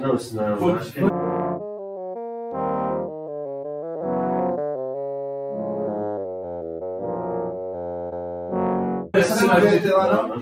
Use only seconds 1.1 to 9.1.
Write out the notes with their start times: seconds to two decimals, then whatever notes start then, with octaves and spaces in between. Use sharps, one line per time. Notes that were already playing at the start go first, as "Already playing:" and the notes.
Already playing: F#2 D3 F3
1.22 A#3
1.41 A3
1.59 G#3
1.78 G3
1.96 F#3
2.15 A#3
2.52 D#2 D#3 G3 C4
2.89 F3
3.08 D#3
3.27 D3
3.46 C#3
3.64 D3
3.83 E3
3.96 D#3
4.01 F#2 C#3 E3 F#3 B3
4.38 F3
4.57 D3
4.76 C3
4.94 C#3
5.51 A2 F3 G#3
5.88 G#2
6.18 G2
6.25 F#2
6.43 F2
6.62 E2
6.81 F#2
6.99 B1 G2 A#2 F3 A#3
7.18 F#2
7.74 F2
8.11 F2
8.48 F#2 C#3 F#3 A#3
8.86 E2